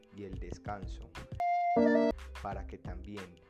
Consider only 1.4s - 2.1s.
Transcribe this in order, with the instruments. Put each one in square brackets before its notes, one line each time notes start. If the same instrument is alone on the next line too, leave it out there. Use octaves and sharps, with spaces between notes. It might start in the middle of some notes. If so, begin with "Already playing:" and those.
Already playing: [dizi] F5
[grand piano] A#3 D4 [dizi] E5
[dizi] D5
E5